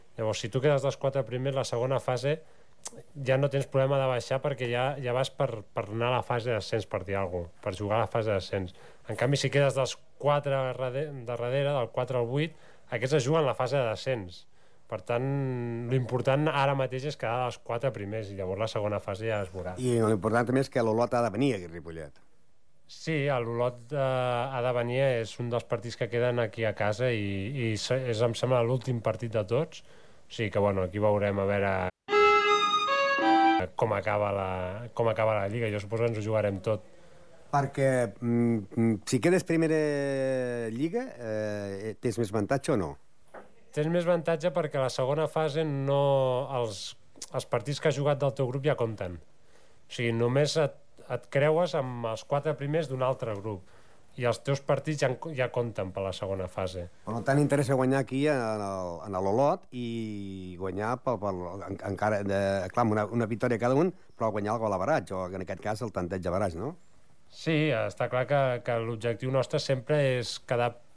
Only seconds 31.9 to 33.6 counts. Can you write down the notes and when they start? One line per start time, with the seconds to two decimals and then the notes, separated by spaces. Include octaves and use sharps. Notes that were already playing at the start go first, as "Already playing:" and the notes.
32.09 G#4 E6
32.49 D#6
32.88 C#5
33.21 E4 G5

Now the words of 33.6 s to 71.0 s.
com acaba la, com acaba la Lliga. Jo suposo que ens ho jugarem tot. Perquè mm, si quedes primera lliga, eh, tens més avantatge o no? Tens més avantatge perquè la segona fase no els, els partits que has jugat del teu grup ja compten. O sigui, només et, et creues amb els quatre primers d'un altre grup i els teus partits ja, ja compten per la segona fase. Per tant, interessa guanyar aquí en l'Olot i guanyar per, per, en, encara, de, clar, amb una, una victòria cada un, però guanyar el gol a baratge, o en aquest cas el tanteig a baratge, no? Sí, està clar que, que l'objectiu nostre sempre és quedar